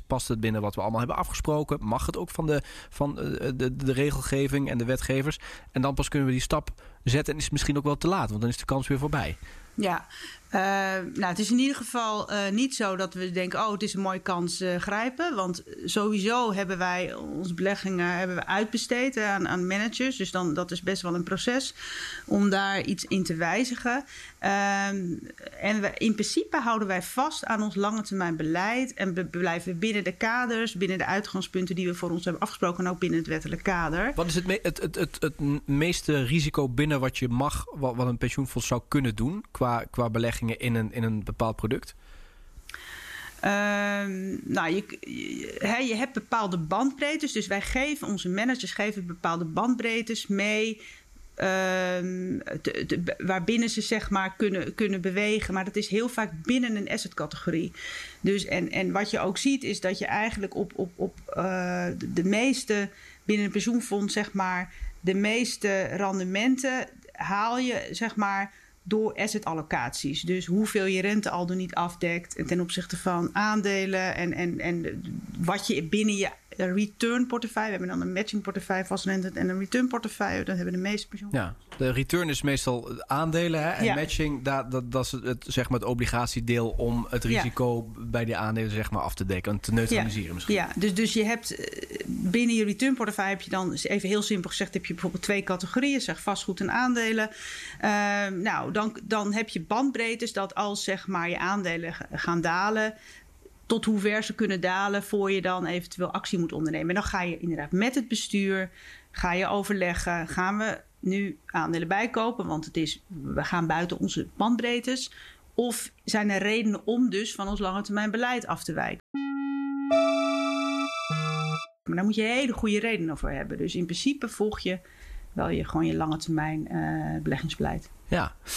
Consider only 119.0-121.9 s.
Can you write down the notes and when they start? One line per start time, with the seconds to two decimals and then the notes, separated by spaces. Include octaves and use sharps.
119.14 C#4
119.91 E5 D6 E6
121.10 D#3